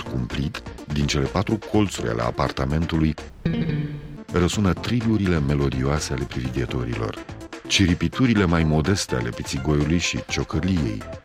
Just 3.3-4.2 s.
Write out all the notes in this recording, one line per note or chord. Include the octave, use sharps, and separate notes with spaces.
E3
A#3
D#3
D3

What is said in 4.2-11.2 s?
răsună trilurile melodioase ale privighetorilor, ciripiturile mai modeste ale pițigoiului și ciocărliei,